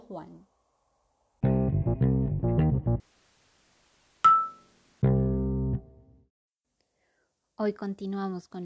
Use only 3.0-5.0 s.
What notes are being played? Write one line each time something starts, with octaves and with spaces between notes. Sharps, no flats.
E6